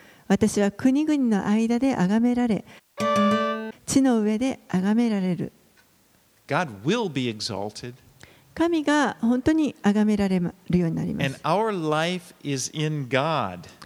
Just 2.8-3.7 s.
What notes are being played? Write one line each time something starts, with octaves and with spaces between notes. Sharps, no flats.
A3 D5
G#3
A3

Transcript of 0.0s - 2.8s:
私は国々の間で崇められ